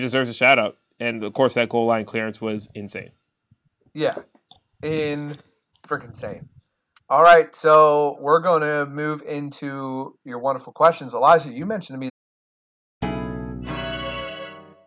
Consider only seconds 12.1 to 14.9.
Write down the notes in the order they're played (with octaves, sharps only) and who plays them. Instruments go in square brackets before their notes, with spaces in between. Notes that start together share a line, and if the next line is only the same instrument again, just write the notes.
[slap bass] B1 C#3 [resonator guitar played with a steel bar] E4 G#4 A4
[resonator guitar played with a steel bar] F#2 D#3 G3 [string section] C#5 E5 F#6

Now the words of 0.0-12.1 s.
deserves a shout out. And of course, that goal line clearance was insane. Yeah, in freaking insane. All right, so we're going to move into your wonderful questions. Elijah, you mentioned to me